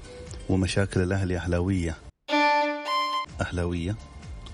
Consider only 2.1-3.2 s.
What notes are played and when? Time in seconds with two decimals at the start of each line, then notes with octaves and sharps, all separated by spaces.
2.28 D4
2.85 C6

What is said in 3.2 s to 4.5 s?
أهلاوية.